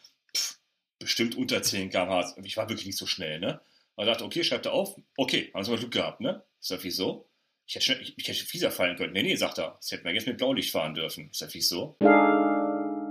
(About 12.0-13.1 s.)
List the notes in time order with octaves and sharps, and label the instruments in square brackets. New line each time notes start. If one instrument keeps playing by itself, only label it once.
[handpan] G#3 D4 D#4 G#4 A4 F5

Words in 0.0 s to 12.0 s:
pff, bestimmt unter 10 km/h. Ich war wirklich nicht so schnell, ne? Man dachte, okay, schreibt er auf. Okay, haben Sie mal Glück gehabt, ne? Ich sag, wieso? Ich hätte, schnell, ich, ich hätte fieser fallen können. Nee, nee, sagt er. Sie hätten wir jetzt mit Blaulicht fahren dürfen. Ich sag, wieso?